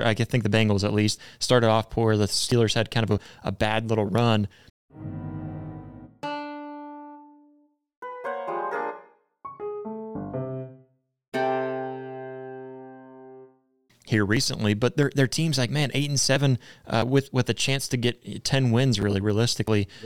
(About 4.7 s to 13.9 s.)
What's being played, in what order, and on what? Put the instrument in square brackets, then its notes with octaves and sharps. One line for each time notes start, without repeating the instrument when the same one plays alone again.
[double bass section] G1 A2 D#3 B3 C4
[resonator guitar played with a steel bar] D4
[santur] B4
A#3 C5 C#5 F#5
F3 G3 G#3
A#3 D4 G#4 A#4
[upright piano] C#6
G#4
A3
G1
C3
[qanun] C3 A4 D5 G5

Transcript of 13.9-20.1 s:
here recently, but their their teams like man eight and seven uh, with with a chance to get ten wins. Really, realistically,